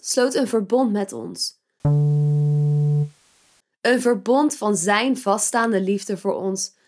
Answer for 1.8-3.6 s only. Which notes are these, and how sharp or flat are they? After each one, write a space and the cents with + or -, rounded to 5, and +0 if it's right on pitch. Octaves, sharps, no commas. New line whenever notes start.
D3 +5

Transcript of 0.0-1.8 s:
sloot een verbond met ons.